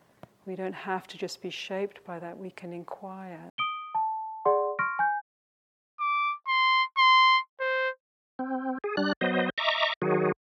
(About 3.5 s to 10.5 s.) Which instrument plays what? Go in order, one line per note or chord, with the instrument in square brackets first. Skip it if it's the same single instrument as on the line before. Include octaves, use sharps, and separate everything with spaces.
[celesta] D#6 D7 G7
A5
G#4 D5 F#5 C6
C6 C#6 F6 A#6 D7
G#5 G6
[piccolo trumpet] D6
C6
C6
C5
[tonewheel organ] C4
G#4
G3 D4 F#6
F#3 B3 C5 D#5
D#5 E5 A#5 C#6 D6
D#3 F#3 F#4 G#4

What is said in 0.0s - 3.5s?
We don't have to just be shaped by that. We can inquire.